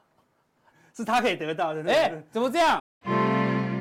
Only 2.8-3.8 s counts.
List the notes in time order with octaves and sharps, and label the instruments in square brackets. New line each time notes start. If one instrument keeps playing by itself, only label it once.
[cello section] C3 G3 F4 [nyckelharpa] A3 C6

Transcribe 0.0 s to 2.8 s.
是他可以得到的。哎，怎么这样？